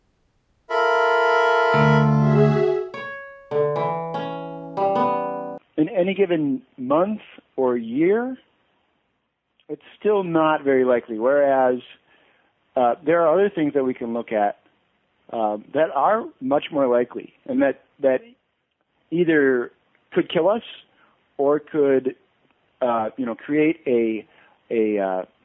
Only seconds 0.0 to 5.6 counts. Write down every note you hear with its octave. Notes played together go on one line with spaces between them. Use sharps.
F4 A4 A#4 E5 B5
D2
F#4 G#4 E5
C#5
D3
E3
C#4
G3
B3